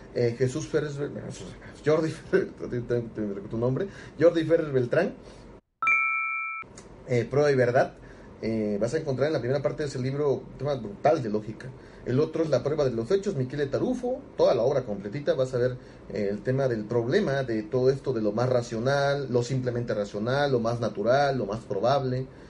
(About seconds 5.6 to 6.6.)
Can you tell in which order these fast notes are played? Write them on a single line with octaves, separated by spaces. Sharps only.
E6 D7 C#7